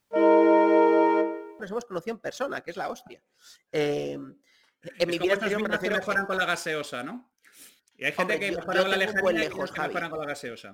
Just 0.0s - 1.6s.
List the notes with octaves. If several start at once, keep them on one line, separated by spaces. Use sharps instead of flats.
G#3 E4 A#4 D#5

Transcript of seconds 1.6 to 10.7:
nos hemos conocido en persona, que es la hostia. Eh, en mi vida anterior me refiero con la gaseosa, ¿no? Y hay gente que mejora la lejanía lejos, y con la gaseosa.